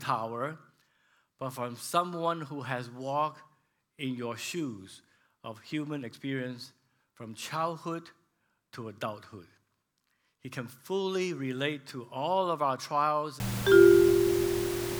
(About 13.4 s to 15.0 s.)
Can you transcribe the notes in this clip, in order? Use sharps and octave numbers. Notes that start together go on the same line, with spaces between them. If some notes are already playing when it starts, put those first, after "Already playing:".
Already playing: A#2 G3
G4
F4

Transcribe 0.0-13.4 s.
tower, but from someone who has walked in your shoes of human experience from childhood to adulthood. He can fully relate to all of our trials